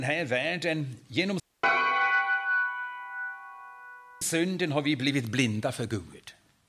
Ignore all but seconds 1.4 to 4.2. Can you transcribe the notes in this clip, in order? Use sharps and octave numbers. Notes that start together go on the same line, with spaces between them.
B4 F#5 G5 C#6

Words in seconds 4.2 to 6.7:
synden har vi blivit blinda för Gud.